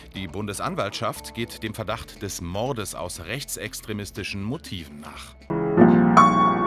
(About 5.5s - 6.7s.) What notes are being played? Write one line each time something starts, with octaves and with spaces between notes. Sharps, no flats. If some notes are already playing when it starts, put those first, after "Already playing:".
Already playing: C#2 C#3 E3
C2 A#2 F3
C#6